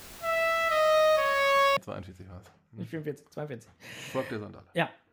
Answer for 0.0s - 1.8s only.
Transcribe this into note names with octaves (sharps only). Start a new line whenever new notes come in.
E5
D#5
C#5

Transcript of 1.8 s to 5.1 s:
42 war es. Nicht 44, 42. Volk der Sandale. Ja.